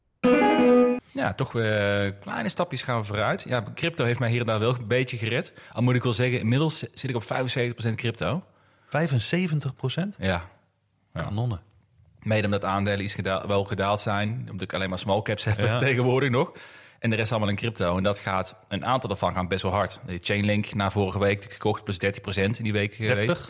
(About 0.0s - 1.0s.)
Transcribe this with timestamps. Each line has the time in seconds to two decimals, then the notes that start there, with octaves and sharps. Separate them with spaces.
0.24 B3
0.33 D4
0.41 G#4
0.50 D#4
0.58 B3